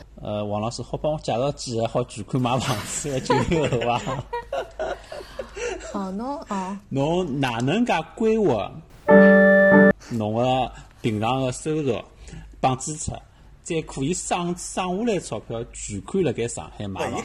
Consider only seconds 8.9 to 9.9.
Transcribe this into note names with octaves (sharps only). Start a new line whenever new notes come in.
G3 D4 A4 D5
G3 D4 A4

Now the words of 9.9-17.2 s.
侬个平常个收入帮支出，再可以省省下来钞票全款辣盖上海买房子？